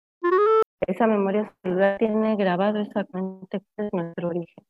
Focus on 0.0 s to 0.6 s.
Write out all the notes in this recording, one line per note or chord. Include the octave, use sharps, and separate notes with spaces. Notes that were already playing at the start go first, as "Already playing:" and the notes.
F4
F#4
G#4
A4